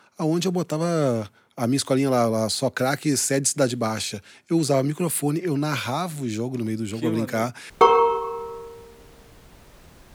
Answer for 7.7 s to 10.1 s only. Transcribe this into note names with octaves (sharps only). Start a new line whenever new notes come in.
G4 A#4 F#5 A#5 C#6